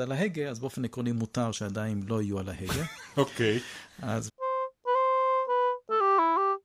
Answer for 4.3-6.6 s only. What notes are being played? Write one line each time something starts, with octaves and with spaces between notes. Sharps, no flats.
C5
B4
C5
B4
A4
G4
E4
G4